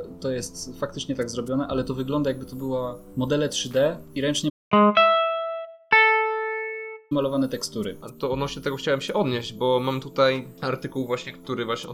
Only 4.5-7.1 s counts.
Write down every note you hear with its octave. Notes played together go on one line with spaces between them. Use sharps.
G#3
E5
A4